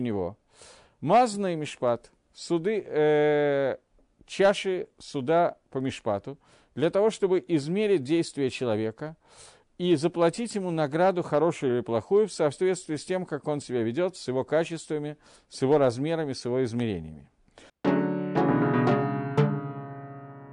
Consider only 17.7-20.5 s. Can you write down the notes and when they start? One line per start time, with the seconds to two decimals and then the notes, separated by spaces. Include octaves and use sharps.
17.85 D3 F#3 A3 C#4 G#4
18.35 C#3 E3 A3 C#4 F#4
18.48 B2 D3
18.62 C#3
18.74 B2
18.87 C#3 G#3 D4 F#4
19.37 D3 G#3 D4 A4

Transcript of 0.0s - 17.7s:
него мазный мишпат, суды, э, чаши суда по мишпату, для того, чтобы измерить действия человека и заплатить ему награду, хорошую или плохую, в соответствии с тем, как он себя ведет, с его качествами, с его размерами, с его измерениями.